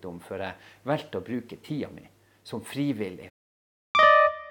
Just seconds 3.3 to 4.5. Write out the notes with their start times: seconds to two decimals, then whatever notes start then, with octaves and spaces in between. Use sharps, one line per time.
3.95 D6
3.99 D#5
4.03 D5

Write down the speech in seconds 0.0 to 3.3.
om før jeg valgte å bruke tida mi som frivillig.